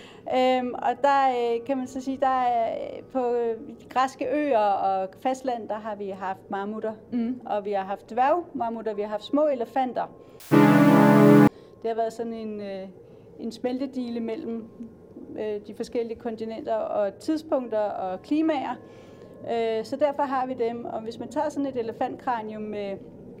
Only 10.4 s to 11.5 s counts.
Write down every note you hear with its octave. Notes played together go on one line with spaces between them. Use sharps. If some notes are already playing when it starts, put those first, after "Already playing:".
C#3 E3 G#3 D4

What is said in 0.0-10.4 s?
Øhm, og der øh, kan man så sige, der er øh, på de græske øer og fastland, der har vi haft mammutter, mm. og vi har haft dværgmammutter, vi har haft små elefanter.